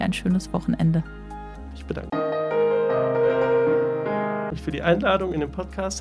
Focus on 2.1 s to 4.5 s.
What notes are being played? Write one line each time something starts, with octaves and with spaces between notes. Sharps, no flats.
D#3 D#5
D#5
G#3 A#4
C5
C3 D#5
A#4
C5
C3 A#4
A#4
D#3
G#3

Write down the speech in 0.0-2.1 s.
ein schönes Wochenende. Ich bedanke